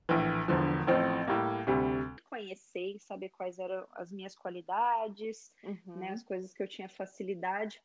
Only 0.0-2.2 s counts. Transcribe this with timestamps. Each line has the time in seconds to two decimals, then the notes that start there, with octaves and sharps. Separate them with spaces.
0.09 A#1 A2 E3
0.48 E1 E2 D3 F3
0.87 A1 A2 F3 C4
1.27 A2 G3 A#3
1.67 D2 C3 G3